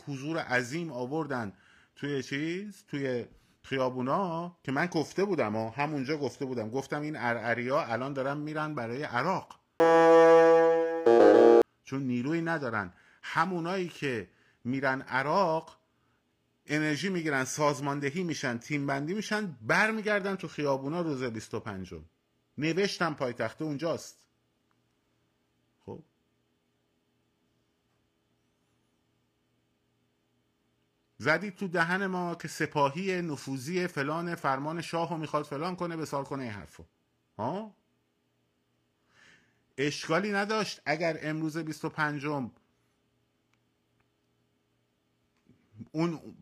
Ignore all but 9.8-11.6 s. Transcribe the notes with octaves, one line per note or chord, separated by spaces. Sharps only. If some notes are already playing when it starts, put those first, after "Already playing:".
Already playing: E3
A#2
G#2
A#2